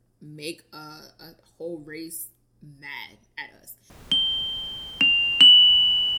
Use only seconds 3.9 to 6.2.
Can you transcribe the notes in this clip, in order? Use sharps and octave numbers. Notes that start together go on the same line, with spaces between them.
G7
F7
F#7